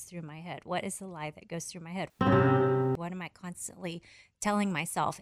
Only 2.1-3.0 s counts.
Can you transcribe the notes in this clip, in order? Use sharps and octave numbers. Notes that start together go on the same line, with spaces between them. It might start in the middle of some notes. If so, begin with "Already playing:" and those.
C4
C#3
C3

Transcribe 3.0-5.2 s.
What am I constantly telling myself?